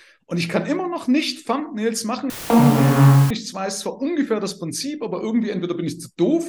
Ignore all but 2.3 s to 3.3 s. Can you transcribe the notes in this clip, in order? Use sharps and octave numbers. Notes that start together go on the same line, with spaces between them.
A#3
D3
C#3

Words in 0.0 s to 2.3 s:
Und ich kann immer noch nicht Thumbnails machen.